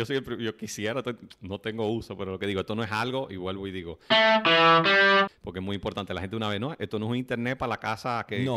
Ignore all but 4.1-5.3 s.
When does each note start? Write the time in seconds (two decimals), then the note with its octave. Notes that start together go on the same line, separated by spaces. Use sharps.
4.11 A3
4.46 E3
4.85 G3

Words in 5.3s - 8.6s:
porque es muy importante. La gente una vez, no, esto no es un internet para la casa que, No,